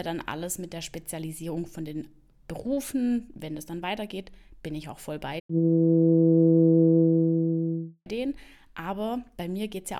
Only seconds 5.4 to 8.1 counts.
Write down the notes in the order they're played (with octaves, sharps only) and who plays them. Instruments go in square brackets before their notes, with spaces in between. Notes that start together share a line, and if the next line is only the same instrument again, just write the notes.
[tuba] E3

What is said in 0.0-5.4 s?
dann alles mit der Spezialisierung von den Berufen. Wenn es dann weitergeht, bin ich auch voll bei